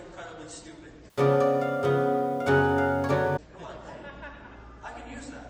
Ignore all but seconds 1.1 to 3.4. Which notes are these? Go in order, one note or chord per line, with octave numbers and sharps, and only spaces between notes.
C#3 F3 B3 D4 D5
D5
F5
C#3 F3 B3
F5
F#2 C#3 F#3 C#4 F#5
F5
C#5
D3 F#3 B3 D4 D5